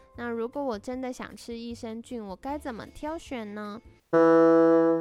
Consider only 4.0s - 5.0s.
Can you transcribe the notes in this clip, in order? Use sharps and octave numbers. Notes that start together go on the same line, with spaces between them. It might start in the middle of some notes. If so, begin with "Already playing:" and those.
E3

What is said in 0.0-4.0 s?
那如果我真的想吃益生菌，我该怎么挑选呢？